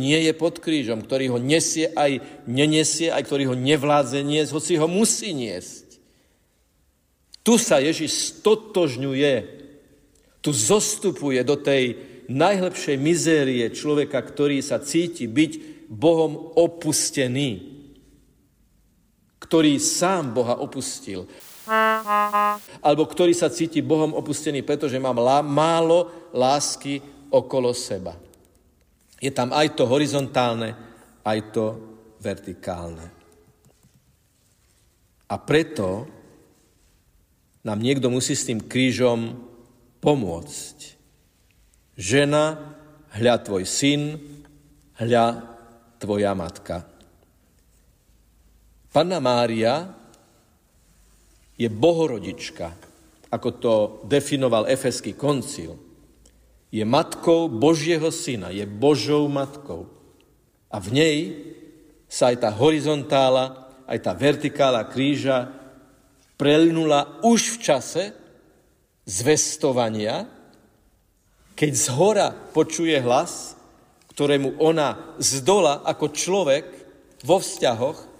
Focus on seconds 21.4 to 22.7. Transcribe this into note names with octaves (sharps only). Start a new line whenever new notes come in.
A3
G#3
G#3